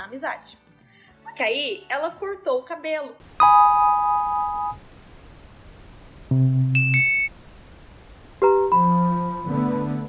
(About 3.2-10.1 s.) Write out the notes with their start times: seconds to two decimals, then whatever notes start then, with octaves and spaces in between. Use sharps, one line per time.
3.40 G#5 B5 D#6
6.31 C3
6.75 E7
6.94 C#7
8.42 G4 B4 A#5
8.72 F3 B5
9.47 D3 A3 B3